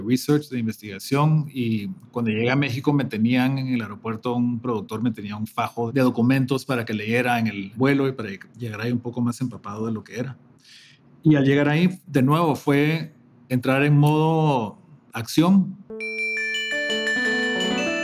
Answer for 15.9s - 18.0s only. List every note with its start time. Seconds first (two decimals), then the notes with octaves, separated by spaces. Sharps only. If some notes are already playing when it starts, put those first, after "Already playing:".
Already playing: A3
16.00 D7
16.18 D7
16.37 A6
16.54 F#7
16.71 D4 A6
16.89 A3 F#7
17.07 A6
17.16 B3
17.25 A3 A6
17.33 B3
17.43 A6
17.55 F#3
17.60 A3 F#7
17.71 B3
17.78 D4 E7
17.86 E4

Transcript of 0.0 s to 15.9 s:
research, de investigación, y cuando llegué a México me tenían en el aeropuerto, un productor me tenía un fajo de documentos para que leyera en el vuelo y para llegar ahí un poco más empapado de lo que era. Y al llegar ahí, de nuevo, fue entrar en modo acción.